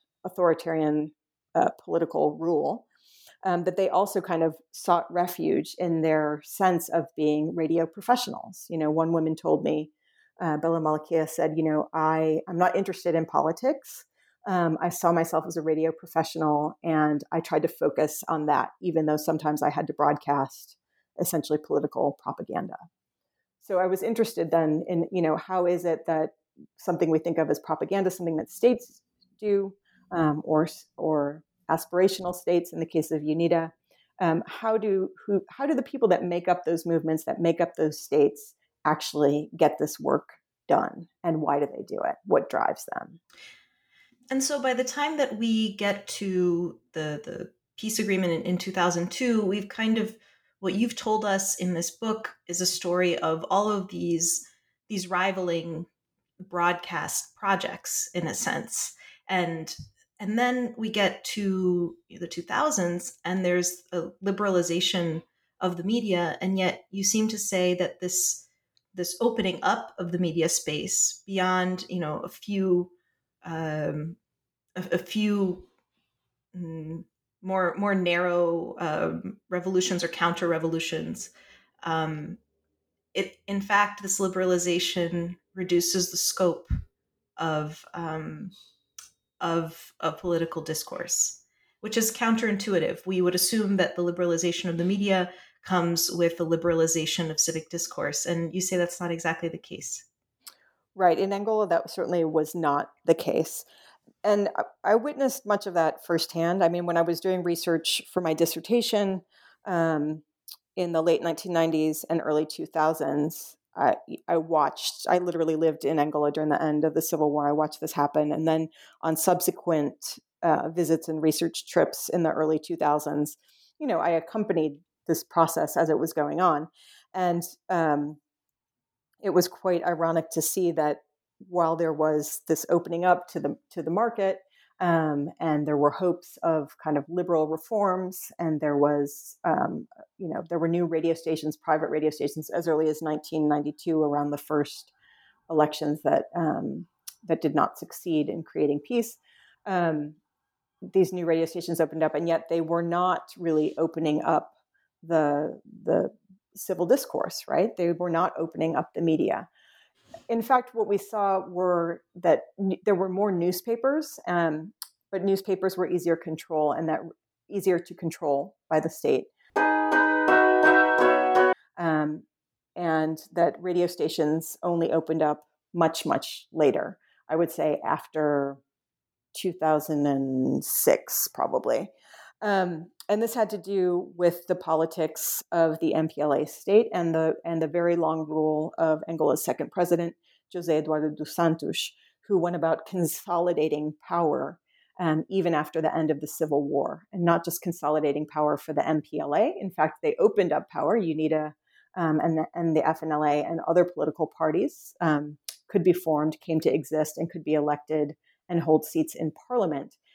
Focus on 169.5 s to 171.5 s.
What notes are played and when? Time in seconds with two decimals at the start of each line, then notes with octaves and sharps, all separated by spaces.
169.56 D#4 G#4 B4 D#5
169.91 D#4 G#4 B4 D#5
170.28 D#4 F#4 B4 E5
170.63 D#4 F#4 B4 E5
170.98 B3 F#4 C#5 E5
171.35 B3 F#4 C#5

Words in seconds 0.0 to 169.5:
authoritarian uh, political rule. Um, but they also kind of sought refuge in their sense of being radio professionals. You know, one woman told me, uh, Bella Malakia said, you know, I, I'm not interested in politics. Um, I saw myself as a radio professional and I tried to focus on that, even though sometimes I had to broadcast essentially political propaganda. So I was interested then in, you know, how is it that something we think of as propaganda, something that states do, um, or or aspirational states in the case of UNITA, um, how do who how do the people that make up those movements, that make up those states, actually get this work done, and why do they do it? What drives them? And so, by the time that we get to the the peace agreement in, in 2002, we've kind of what you've told us in this book is a story of all of these these rivaling broadcast projects in a sense and and then we get to the 2000s and there's a liberalization of the media and yet you seem to say that this this opening up of the media space beyond you know a few um, a, a few mm, more more narrow um, revolutions or counter revolutions. Um, it in fact this liberalization reduces the scope of um, of a political discourse, which is counterintuitive. We would assume that the liberalization of the media comes with the liberalization of civic discourse, and you say that's not exactly the case. Right. In Angola, that certainly was not the case and I witnessed much of that firsthand. I mean, when I was doing research for my dissertation um, in the late 1990s and early 2000s, I, I, watched, I literally lived in Angola during the end of the Civil War. I watched this happen. And then on subsequent uh, visits and research trips in the early 2000s, you know, I accompanied this process as it was going on. And um, it was quite ironic to see that while there was this opening up to the to the market um, and there were hopes of kind of liberal reforms and there was um, you know there were new radio stations private radio stations as early as 1992 around the first elections that um, that did not succeed in creating peace. Um, these new radio stations opened up and yet they were not really opening up the the civil discourse right? They were not opening up the media in fact, what we saw were that n- there were more newspapers, um, but newspapers were easier control and that easier to control by the state,